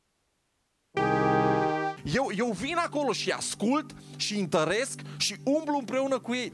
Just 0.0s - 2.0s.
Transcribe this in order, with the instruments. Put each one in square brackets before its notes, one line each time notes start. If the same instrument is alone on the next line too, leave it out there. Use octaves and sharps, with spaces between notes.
[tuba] C2 [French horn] D#3 [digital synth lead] G4 [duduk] G#4